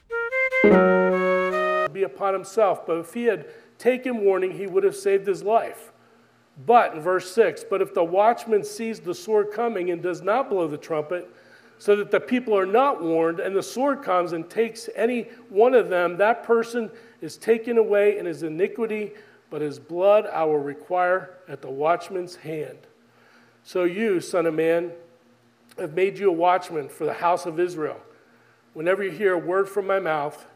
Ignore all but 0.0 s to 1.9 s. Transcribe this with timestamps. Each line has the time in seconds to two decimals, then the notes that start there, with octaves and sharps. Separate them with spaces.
0.10 A#4
0.31 C5
0.51 C5
0.64 G#3
0.71 F#3 C5
0.74 A#4
1.11 C#5
1.52 D#5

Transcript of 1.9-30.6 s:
be upon himself. But if he had taken warning, he would have saved his life. But, in verse 6, but if the watchman sees the sword coming and does not blow the trumpet, so that the people are not warned, and the sword comes and takes any one of them, that person is taken away in his iniquity, but his blood I will require at the watchman's hand. So you, son of man, have made you a watchman for the house of Israel. Whenever you hear a word from my mouth,